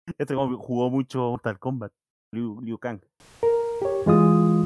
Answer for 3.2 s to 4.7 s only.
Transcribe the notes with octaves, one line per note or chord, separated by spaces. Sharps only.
A#4
G4 C#5
E3 G#3 F4 D#6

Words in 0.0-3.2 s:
Este como jugó mucho Mortal Kombat, Liu, Liu Kang.